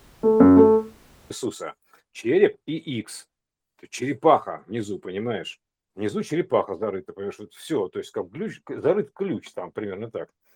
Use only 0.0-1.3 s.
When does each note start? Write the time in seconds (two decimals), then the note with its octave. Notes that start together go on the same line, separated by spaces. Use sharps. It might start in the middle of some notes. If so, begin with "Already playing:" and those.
0.23 A3
0.40 F#2
0.57 A3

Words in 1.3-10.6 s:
Иисуса, череп и X, черепаха внизу, понимаешь? Внизу черепаха зарыта, понимаешь, вот все, то есть как ключ, зарыт ключ там, примерно так.